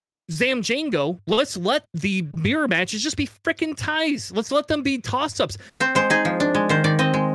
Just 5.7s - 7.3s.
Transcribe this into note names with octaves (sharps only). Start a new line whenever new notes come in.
C4 C5
G#3 C5
D#4 G#4
F3
D4
G#3
D#3 C5
D#3 D5
C4 D#5
G#3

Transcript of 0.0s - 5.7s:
Zam Jango, let's let the mirror matches just be freaking ties. Let's let them be toss ups.